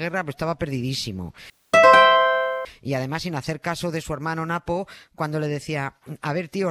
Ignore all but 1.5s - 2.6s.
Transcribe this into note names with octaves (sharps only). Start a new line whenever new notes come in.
E5
C5
G5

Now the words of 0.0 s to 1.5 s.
guerra, pues estaba perdidísimo.